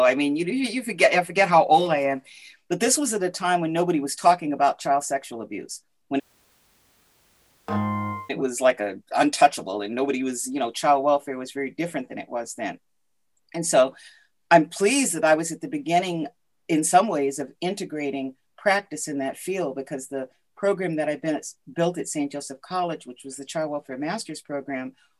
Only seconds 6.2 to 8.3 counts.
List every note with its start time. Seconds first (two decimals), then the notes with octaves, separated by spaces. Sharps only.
7.68 G#2 D#3 F3 A#4 C6